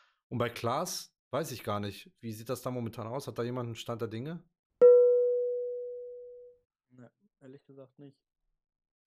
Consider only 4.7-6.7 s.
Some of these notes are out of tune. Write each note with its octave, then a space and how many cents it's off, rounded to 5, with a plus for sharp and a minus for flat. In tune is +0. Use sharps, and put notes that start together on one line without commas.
B4 -15